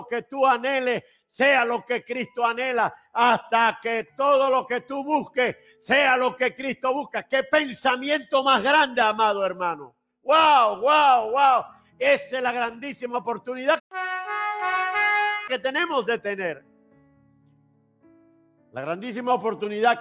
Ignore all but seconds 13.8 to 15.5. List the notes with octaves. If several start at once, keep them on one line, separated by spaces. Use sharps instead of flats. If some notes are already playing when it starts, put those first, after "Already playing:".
F#4
G#4
F#4
G#4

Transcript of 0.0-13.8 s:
que tú anheles sea lo que Cristo anhela, hasta que todo lo que tú busques sea lo que Cristo busca. Qué pensamiento más grande, amado hermano. Wow, wow, wow. Esa es la grandísima oportunidad